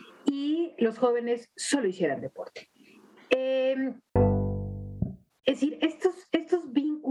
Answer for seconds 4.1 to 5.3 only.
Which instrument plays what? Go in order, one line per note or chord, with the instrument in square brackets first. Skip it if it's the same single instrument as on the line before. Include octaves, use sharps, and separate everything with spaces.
[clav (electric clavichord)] G1 G2 B3 B4 A5